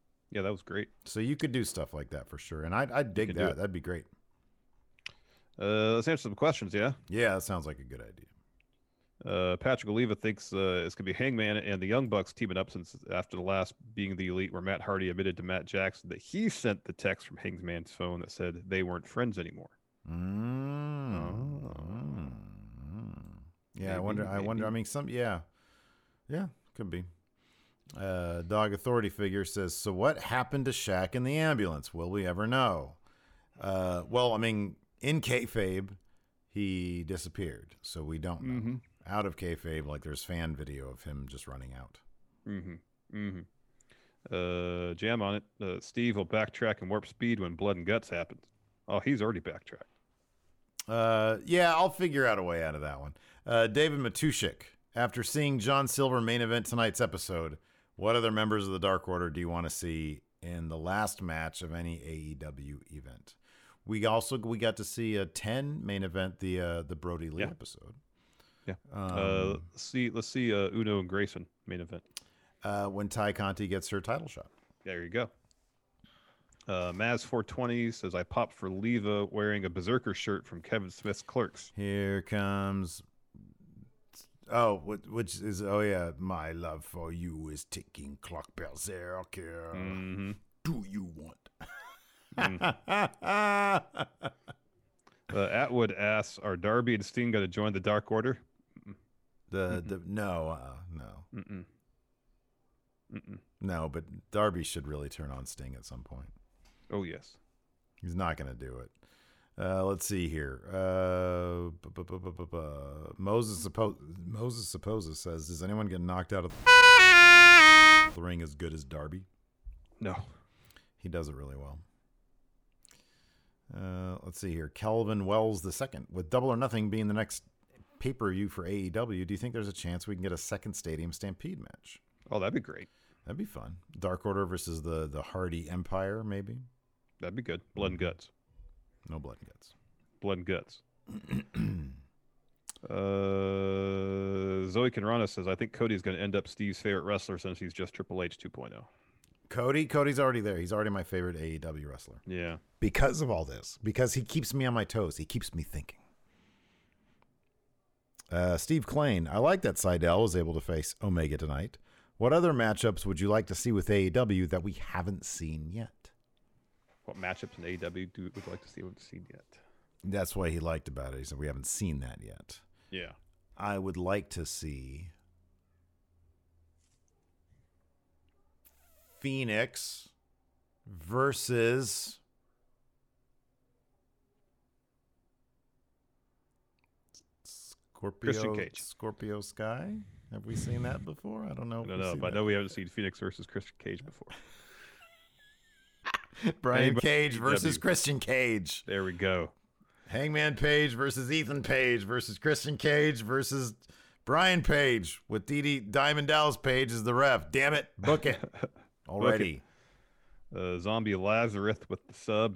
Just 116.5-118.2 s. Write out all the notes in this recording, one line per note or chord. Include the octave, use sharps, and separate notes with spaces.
B4
B4
F#4
F4
D#4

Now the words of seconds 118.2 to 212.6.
the ring as good as Darby?" No. He does it really well. Uh, let's see here. Calvin Wells the second, with Double or Nothing being the next pay per view for AEW. Do you think there's a chance we can get a second Stadium Stampede match? Oh, that'd be great. That'd be fun. Dark Order versus the the Hardy Empire, maybe. That'd be good. Blood and guts. No blood and guts. Blood and guts. uh, Zoe Conrana says, "I think Cody's going to end up Steve's favorite wrestler since he's just Triple H oh." 2.0." Cody, Cody's already there. He's already my favorite AEW wrestler. Yeah. Because of all this, because he keeps me on my toes. He keeps me thinking. Uh, Steve Klein, I like that Sydal was able to face Omega tonight. What other matchups would you like to see with AEW that we haven't seen yet? What matchups in AEW do would you like to see? We haven't seen yet. That's what he liked about it. He said we haven't seen that yet. Yeah. I would like to see Fenix versus Scorpio Christian Cage. Scorpio Sky. Have we seen that before? I don't know. I don't know, but I know we haven't seen Fenix versus Christian Cage before. Brian Anybody- Cage versus AEW. Christian Cage. There we go. Hangman Page versus Ethan Page versus Christian Cage versus Brian Page with Dee Diamond Dallas Page as the ref. Damn it, book it already. Uh, Zombie Lazarus with the sub.